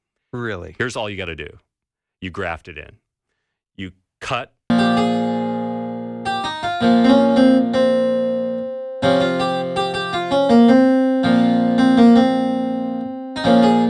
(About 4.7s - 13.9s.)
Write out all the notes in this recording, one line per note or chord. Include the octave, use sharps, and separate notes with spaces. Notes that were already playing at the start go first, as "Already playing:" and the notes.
Already playing: A#2 F3
G4
G#4
G4
D#4
F4
A#2 F3
C4
C#4
C4
C4
C3 F3 C#4
F4
G4
G4
G4
F4
C#4
A#3
C4
A#2 F3
C4
A#3
C4
D#4
A#2 F3 C#4
G#4